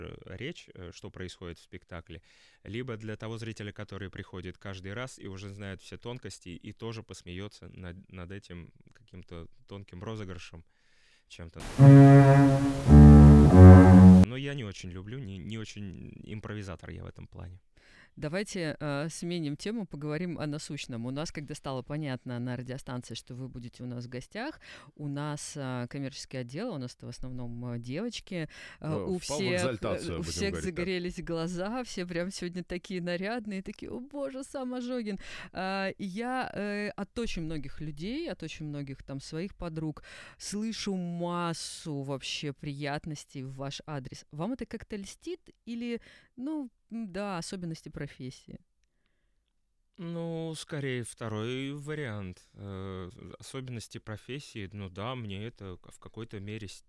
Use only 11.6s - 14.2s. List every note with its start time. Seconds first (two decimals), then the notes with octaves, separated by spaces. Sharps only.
11.79 C#3
12.87 D2
13.50 F#2